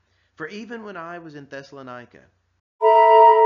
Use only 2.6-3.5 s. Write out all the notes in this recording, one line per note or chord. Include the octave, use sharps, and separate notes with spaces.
A4 E5 A#5 B5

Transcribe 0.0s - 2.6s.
For even when I was in Thessalonica,